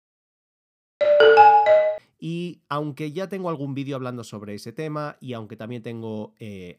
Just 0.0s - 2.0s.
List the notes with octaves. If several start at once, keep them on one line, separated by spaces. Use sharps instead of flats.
D5
A4
G#5
D#5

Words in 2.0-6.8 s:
Y aunque ya tengo algún vídeo hablando sobre ese tema y aunque también tengo eh,